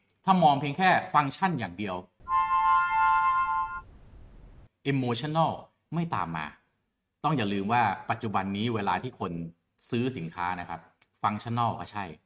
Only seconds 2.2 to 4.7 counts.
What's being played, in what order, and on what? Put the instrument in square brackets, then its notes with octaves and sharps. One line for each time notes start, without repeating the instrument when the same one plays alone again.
[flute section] A5 C6 F6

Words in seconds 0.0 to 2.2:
ถ้ามองเพียงแค่ฟังก์ชันอย่างเดียว